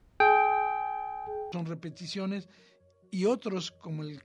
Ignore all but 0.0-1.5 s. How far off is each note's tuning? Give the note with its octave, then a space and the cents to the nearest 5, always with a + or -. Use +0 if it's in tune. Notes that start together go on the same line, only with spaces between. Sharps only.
G#4 +30 G5 +0